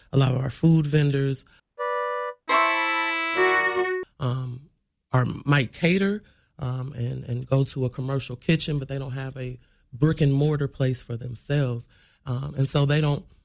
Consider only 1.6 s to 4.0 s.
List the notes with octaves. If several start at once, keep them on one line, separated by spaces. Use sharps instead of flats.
B4 D5
E4 C5 E5 A5 B5 C#6
F#4 A#4 D5